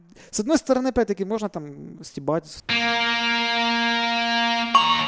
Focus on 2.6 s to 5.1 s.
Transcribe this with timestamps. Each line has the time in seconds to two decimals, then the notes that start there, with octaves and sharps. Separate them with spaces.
2.70 A#3
4.75 D#2 A#5 C#6